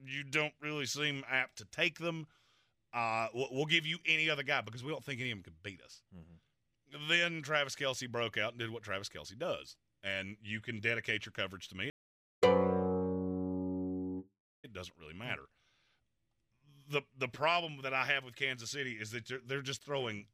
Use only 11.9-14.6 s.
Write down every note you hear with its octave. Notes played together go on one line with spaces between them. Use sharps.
F#2 B4 D5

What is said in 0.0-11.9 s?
You don't really seem apt to take them. Uh, we'll, we'll give you any other guy because we don't think any of them could beat us. Then Travis Kelce broke out and did what Travis Kelce does. And you can dedicate your coverage to me.